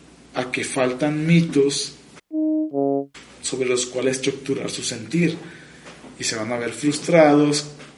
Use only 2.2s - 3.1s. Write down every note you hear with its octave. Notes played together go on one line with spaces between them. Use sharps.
D#4
C#3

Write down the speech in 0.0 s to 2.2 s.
a que faltan mitos